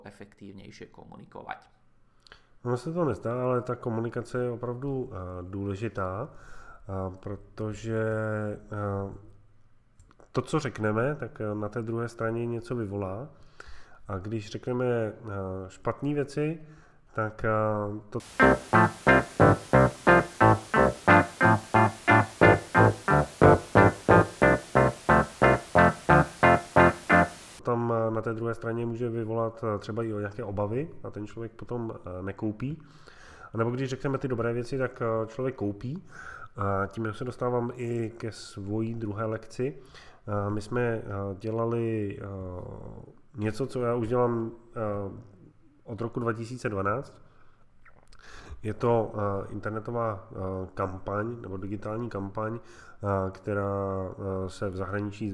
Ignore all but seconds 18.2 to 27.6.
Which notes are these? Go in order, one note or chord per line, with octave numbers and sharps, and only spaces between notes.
C2 C3 A3 C4
A2 F3 A3
C2 C3 G3 C4 F4
A1 G2 D3 A3
C2 C3 G3 C4
C2 C3 F3 C4 F4
A1 A2 A3
C2 C3 A3
G2 F3 A3 D4 F4
A2 F3 C4
A2 G3 F4
A2 G3 D4 F4
A1 G2 F3 D4 F4
A1 A2 F3 C4
D2 D3 G3
G1 F2 D3
A1 G2 G3 D4
A1 G2 F3
C2 C3 F3 D4
C2 C3 A3 F4
D2 C3 F3 A3
C2 C3 A3 F4
F2 C3 F3 A3
D2 D3 F3
F2 C3 A3 F4
F2 C3 F3 A3 F4
F2 F3 A3 D4 F4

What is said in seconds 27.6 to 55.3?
tam na té druhé straně může vyvolat třeba i o nějaké obavy a ten člověk potom nekoupí. A nebo když řekneme ty dobré věci, tak člověk koupí. A tím se dostávám i ke svojí druhé lekci. My jsme dělali něco, co já už dělám od roku 2012, je to uh, internetová uh, kampaň nebo digitální kampaň, uh, která se v zahraničí